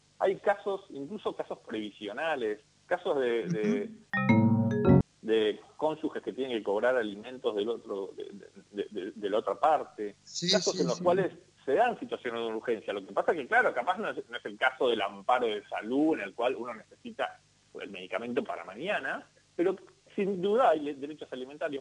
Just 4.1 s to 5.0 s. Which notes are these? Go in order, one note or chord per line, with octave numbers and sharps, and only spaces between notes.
C3 G3
A2 A#3
G#4
C#2 F#2 C#3 F#3 G#3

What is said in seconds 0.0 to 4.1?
hay casos, incluso casos previsionales, casos de,